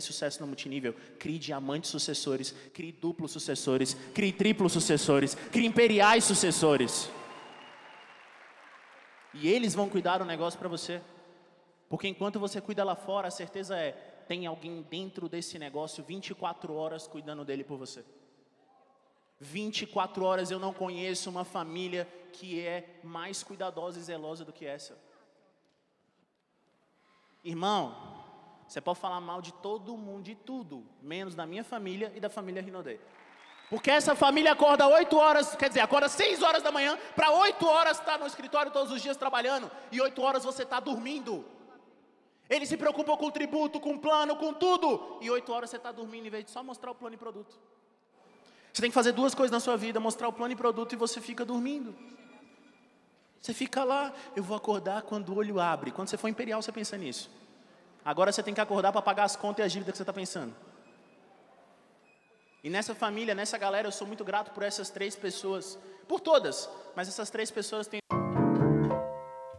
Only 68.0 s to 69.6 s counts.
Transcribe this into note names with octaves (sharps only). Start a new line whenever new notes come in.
G1 A#2 C6 C#6
C#3 E3 F#3 A3 B3 D4
D#2 D3 E3 A3
C5 E5 A#5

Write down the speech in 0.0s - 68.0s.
sucesso no multinível, crie diamantes sucessores, crie duplos sucessores, crie triplos sucessores, crie imperiais sucessores. E eles vão cuidar do negócio para você. Porque enquanto você cuida lá fora, a certeza é, tem alguém dentro desse negócio 24 horas cuidando dele por você. 24 horas eu não conheço uma família que é mais cuidadosa e zelosa do que essa. Irmão, você pode falar mal de todo mundo, de tudo, menos da minha família e da família Rinodê. Porque essa família acorda 8 horas, quer dizer, acorda 6 horas da manhã, para 8 horas estar tá no escritório todos os dias trabalhando, e 8 horas você está dormindo. Eles se preocupam com tributo, com plano, com tudo, e 8 horas você está dormindo em vez de só mostrar o plano e produto. Você tem que fazer duas coisas na sua vida: mostrar o plano e produto e você fica dormindo. Você fica lá, eu vou acordar quando o olho abre. Quando você for imperial, você pensa nisso. Agora você tem que acordar para pagar as contas e a dívida que você está pensando. E nessa família, nessa galera, eu sou muito grato por essas três pessoas. Por todas, mas essas três pessoas têm